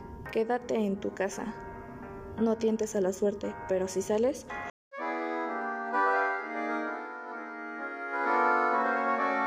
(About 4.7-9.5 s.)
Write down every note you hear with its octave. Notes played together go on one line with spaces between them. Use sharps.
C#5
B3 E4 G#4 D5
A#3 D4 G4
D4 G4 B4
E5
F5
A#3 D#4 G#4 F5
D5
A#4
B3 D4 F4 A4
A#3 D#4 G#4 A#4
C#4 F4 G#4
B4
B3 D4 F4 A4 A#4
A#3 C#4 F#4 B4
C5
C#5
C#5
A3 C#4 F#4 A4 D5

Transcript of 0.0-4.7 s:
quédate en tu casa. No tientes a la suerte, pero si sales,